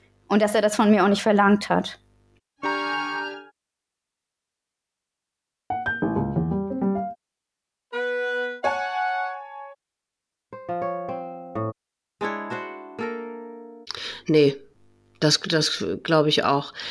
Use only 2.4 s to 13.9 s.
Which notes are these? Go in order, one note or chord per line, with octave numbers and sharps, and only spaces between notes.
D3 D4 G4 G#5 A#5 C#6 F6 G6
F#5
G6
A1
C#2
E2
G3
C4
G3
F5
B3 B4
C#5 F#5 G#5 A5
C5
F3
C#5
C4
A2
G#3 D4 E4 C#5
D4 F#4 C5 F#5
A#3 A4 A#4